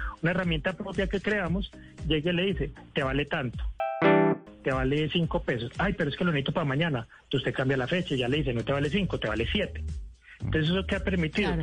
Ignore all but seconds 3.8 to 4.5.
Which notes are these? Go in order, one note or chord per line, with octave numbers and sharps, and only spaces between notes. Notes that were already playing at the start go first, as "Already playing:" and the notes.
Already playing: E5 G5
E3 G3 D4